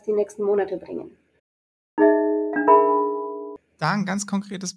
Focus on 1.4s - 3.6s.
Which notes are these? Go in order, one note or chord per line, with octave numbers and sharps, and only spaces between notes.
D#4 G#4 D#5 E5
D4 F5
G#4 A#4 E5 G#5 B5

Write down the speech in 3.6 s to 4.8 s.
da ein ganz konkretes